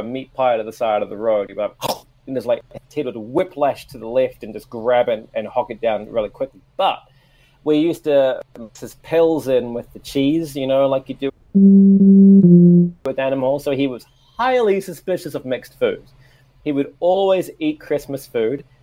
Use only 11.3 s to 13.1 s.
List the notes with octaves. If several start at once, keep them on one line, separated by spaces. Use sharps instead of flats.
G3
G3
F3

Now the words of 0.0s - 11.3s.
meat pie to the side of the road, he'd be like, and there's like his head would whiplash to the left and just grab it and hock it down really quickly. But we used to mix his pills in with the cheese, you know, like you do